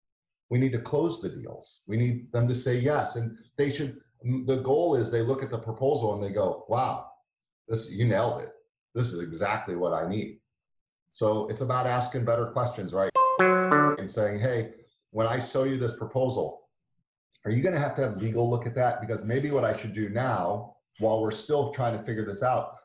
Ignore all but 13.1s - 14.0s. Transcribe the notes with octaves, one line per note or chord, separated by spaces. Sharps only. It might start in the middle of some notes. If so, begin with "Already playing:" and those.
C5
F#3
D3